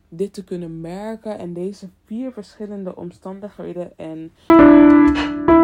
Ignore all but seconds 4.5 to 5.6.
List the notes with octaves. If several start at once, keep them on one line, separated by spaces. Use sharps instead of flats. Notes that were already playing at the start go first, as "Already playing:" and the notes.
Already playing: E4
D4
E4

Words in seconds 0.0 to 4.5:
dit te kunnen merken en deze vier verschillende omstandigheden en